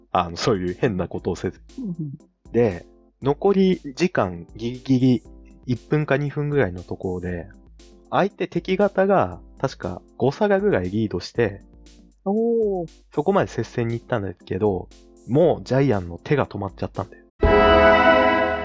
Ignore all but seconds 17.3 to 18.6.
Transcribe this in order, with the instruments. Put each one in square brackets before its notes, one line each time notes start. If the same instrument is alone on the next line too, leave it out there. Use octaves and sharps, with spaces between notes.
[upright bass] D#2 B3 [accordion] G#2 C4 E4 [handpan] G#4 [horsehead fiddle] E5 F#5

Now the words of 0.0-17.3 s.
あの、そういう変なことをせず。で、残り時間ギリギリ 1分か2分ぐらいのところで、相手敵型が確か5皿ぐらいリードして、おー。そこまで接戦に行ったんだけど、もうジャイアンの手が止まっちゃったんだよ。